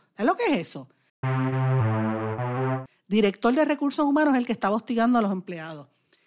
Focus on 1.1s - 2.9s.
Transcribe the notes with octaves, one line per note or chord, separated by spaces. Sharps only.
C3
C3
A2
B2
C3